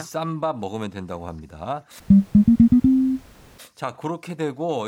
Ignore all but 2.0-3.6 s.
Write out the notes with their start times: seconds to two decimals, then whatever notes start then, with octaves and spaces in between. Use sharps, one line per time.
2.10 G3
2.35 G#3
2.48 A#3
2.60 A#3
2.72 B3
2.84 C4